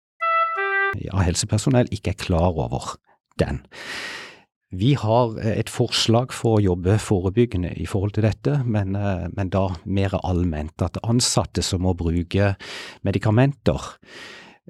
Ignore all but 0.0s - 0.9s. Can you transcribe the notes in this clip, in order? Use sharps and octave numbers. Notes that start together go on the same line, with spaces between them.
E5
G4